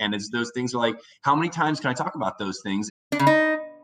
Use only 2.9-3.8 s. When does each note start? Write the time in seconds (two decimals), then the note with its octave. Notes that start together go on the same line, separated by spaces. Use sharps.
3.12 D4
3.19 C#3
3.27 D#4